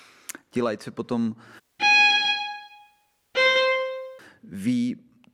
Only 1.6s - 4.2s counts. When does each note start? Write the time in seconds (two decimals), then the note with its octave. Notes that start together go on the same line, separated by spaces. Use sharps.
1.81 G#5
3.36 C5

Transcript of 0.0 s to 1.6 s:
ti lajci potom